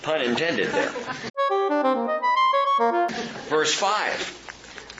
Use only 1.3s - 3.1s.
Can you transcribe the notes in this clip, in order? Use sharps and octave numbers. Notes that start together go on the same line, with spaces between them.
C#5
G4
D4
C4
A#3
D#5
B5
C6
C#5
C#6
A#3
F4